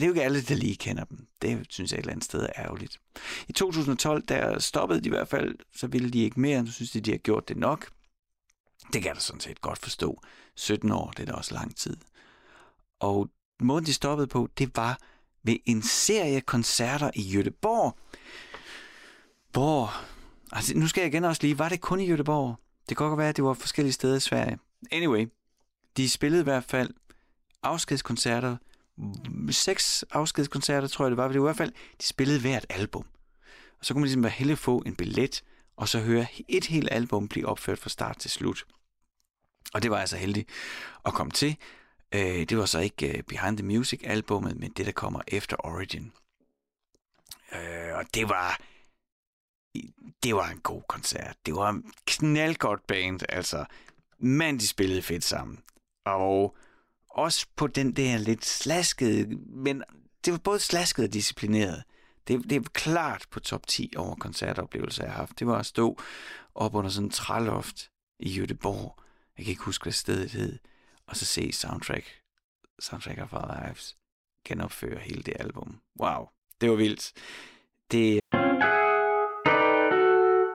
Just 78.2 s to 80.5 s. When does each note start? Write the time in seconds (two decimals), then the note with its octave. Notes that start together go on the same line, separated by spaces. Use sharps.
78.34 C4 C#4 F4
78.61 G#4 E5 F#5 G#5
79.46 D#4 A4 B4 D5 G5
79.91 F#4 A4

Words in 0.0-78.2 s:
det jo ikke alle, der lige kender dem. Det synes jeg et eller andet sted er ærgerligt. I 2012, der stoppede de i hvert fald, så ville de ikke mere. Nu synes de, de har gjort det nok. Det kan jeg da sådan set godt forstå. 17 år, det er da også lang tid. Og måden, de stoppede på, det var ved en serie koncerter i Jødeborg, hvor... Altså, nu skal jeg igen også lige, var det kun i Göteborg? Det kan godt være, at det var forskellige steder i Sverige. Anyway, de spillede i hvert fald afskedskoncerter, seks afskedskoncerter, tror jeg det var, det var i hvert fald, de spillede hvert album. Og så kunne man ligesom bare heldig få en billet, og så høre et helt album blive opført fra start til slut. Og det var altså heldig at komme til. Øh, det var så ikke øh, Behind the Music albummet, men det, der kommer efter Origin. Øh, og det var, det var en god koncert. Det var en knaldgodt band, altså. Men de spillede fedt sammen. Og også på den der lidt slaskede, men det var både slasket og disciplineret. Det, det er klart på top 10 over koncertoplevelser, jeg har haft. Det var at stå op under sådan en træloft i Jødeborg. Jeg kan ikke huske, hvad stedet hed. Og så se soundtrack, soundtrack of Our Lives genopføre hele det album. Wow, det var vildt. Det,